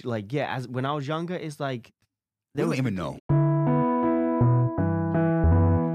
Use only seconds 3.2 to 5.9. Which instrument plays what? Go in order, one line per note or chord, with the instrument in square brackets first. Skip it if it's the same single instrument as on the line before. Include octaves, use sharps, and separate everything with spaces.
[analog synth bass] D3 [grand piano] E4
[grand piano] B3
E4
[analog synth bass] B2 [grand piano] E4
[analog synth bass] G2 [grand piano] E3
[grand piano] E3
[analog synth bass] E2
[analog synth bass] F#2 [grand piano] B3